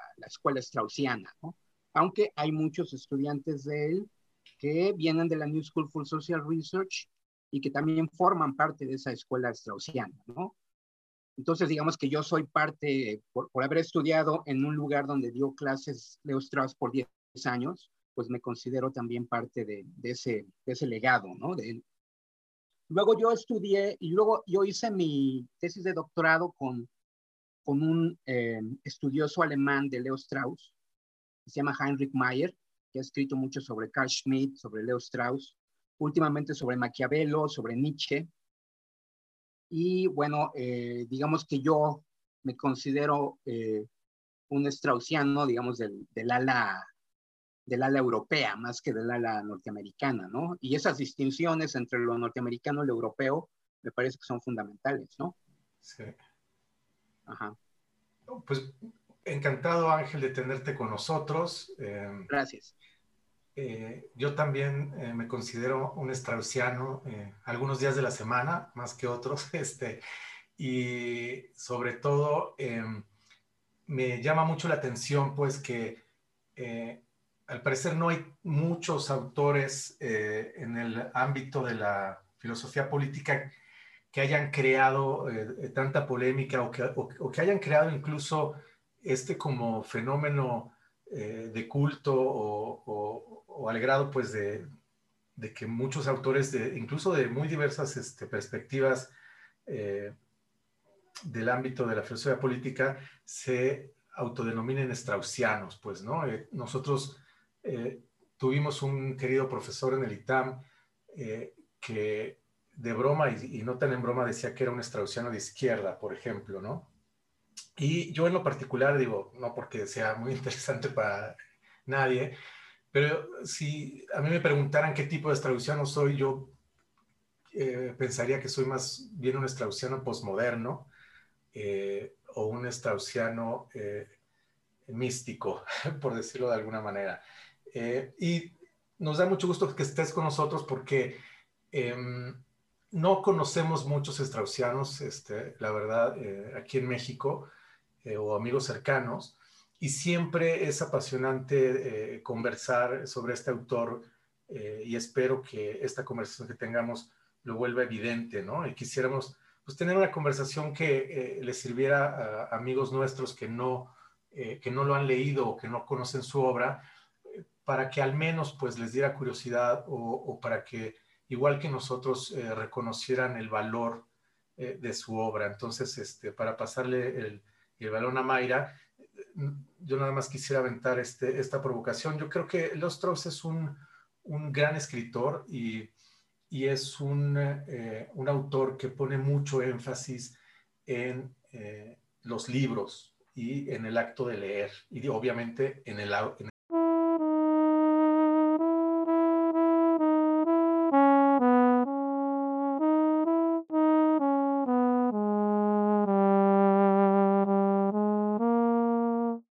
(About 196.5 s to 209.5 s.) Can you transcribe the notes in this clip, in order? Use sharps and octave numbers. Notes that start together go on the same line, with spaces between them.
E4
D#4
E4
E4
E4
D#4
E4
C#4
B3
C#4
D#4
E4
D#4
C#4
B3
G#3
G3
G3
G#3
A#3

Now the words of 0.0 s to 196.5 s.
la, escuela straussiana, ¿no? Aunque hay muchos estudiantes de él que vienen de la New School for Social Research y que también forman parte de esa escuela straussiana, ¿no? Entonces, digamos que yo soy parte, por, haber estudiado en un lugar donde dio clases Leo Strauss por 10 años, pues me considero también parte de, ese, legado, ¿no? Luego yo estudié y luego yo hice mi tesis de doctorado con, con un eh, estudioso alemán de Leo Strauss, que se llama Heinrich Mayer, que ha escrito mucho sobre Carl Schmitt, sobre Leo Strauss, últimamente sobre Maquiavelo, sobre Nietzsche. Y bueno, eh, digamos que yo me considero eh, un straussiano, digamos, del, del, ala, del ala europea, más que del ala norteamericana, ¿no? Y esas distinciones entre lo norteamericano y lo europeo me parece que son fundamentales, ¿no? Sí. Ajá. Pues encantado, Ángel, de tenerte con nosotros. Eh, Gracias. Eh, yo también eh, me considero un straussiano eh, algunos días de la semana, más que otros, este, y sobre todo em, me llama mucho la atención, pues, que eh, al parecer no hay muchos autores en el ámbito de la filosofía política que hayan creado tanta polémica o que, o, o que hayan creado incluso este como fenómeno eh, de culto o, al grado pues de, que muchos autores, de, incluso de muy diversas este, perspectivas eh, del ámbito de la filosofía política, se autodenominen straussianos, pues, ¿no? Eh, nosotros tuvimos un querido profesor en el ITAM que de broma y, y no tan en broma decía que era un straussiano de izquierda, por ejemplo, ¿no? Y yo en lo particular digo, no porque sea muy interesante para nadie, pero si a mí me preguntaran qué tipo de straussiano soy, yo eh, pensaría que soy más bien un straussiano posmoderno eh, o un straussiano eh, místico, por decirlo de alguna manera. Y nos da mucho gusto que estés con nosotros porque em, no conocemos muchos straussianos, este, la verdad, aquí en México eh, o amigos cercanos, y siempre es apasionante eh, conversar sobre este autor eh, y espero que esta conversación que tengamos lo vuelva evidente, ¿no? Y quisiéramos pues, tener una conversación que le sirviera a amigos nuestros que no que no lo han leído o que no conocen su obra, para que al menos pues les diera curiosidad o, para que igual que nosotros reconocieran el valor de su obra. Entonces, este, para pasarle el, el balón a Mayra, yo nada más quisiera aventar este, esta provocación. Yo creo que Strauss es un, gran escritor y, y es un, eh, un, autor que pone mucho énfasis en eh, los libros y en el acto de leer y obviamente en el, en